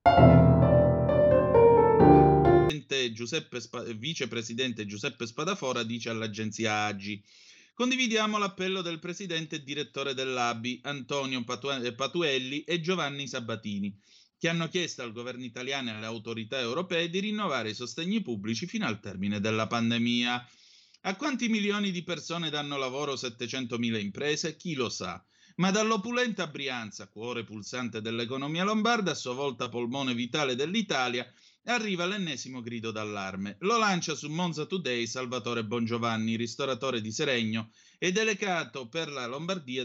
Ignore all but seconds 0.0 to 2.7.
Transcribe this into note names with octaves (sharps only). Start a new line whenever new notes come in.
F5
E1 E2 C3 E5
D5
D5
C5
A#4
A4
D2 D3 F3 A#3 G4
F4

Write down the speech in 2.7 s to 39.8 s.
Giuseppe Spa- vicepresidente Giuseppe Spadafora dice all'agenzia Agi. Condividiamo l'appello del presidente e direttore dell'ABI, Antonio Patu- Patuelli e Giovanni Sabatini, che hanno chiesto al governo italiano e alle autorità europee di rinnovare i sostegni pubblici fino al termine della pandemia. A quanti milioni di persone danno lavoro 700.000 imprese? Chi lo sa. Ma dall'opulenta Brianza, cuore pulsante dell'economia lombarda, a sua volta polmone vitale dell'Italia, arriva l'ennesimo grido d'allarme. Lo lancia su Monza Today Salvatore Bongiovanni, ristoratore di Seregno e delegato per la Lombardia